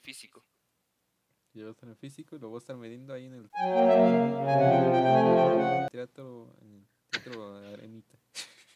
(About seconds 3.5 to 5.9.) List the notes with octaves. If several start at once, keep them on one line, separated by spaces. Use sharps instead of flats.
G#5
F#3 G5
A#3 G5
A#3 E5
C#3 F5
C#3
C#3
C3 G#5
F3 F#5
G5
C3
C3 G5
A3 G5
G#5
F3
C#3 G5
C#3
F#5
C#3